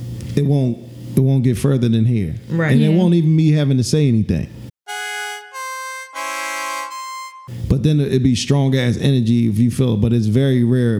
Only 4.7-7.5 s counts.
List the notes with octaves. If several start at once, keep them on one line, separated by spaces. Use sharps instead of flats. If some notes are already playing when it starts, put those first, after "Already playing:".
G#4 F#5
C5
C#4 E4 C5
C6